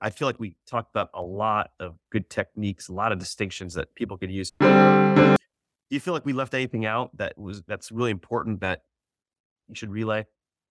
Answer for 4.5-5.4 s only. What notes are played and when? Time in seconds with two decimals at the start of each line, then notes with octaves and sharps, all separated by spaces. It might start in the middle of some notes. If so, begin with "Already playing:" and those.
4.60 D3 G3 C4
5.16 D3 G3 C4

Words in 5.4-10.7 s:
Do you feel like we left anything out that was that's really important that you should relay?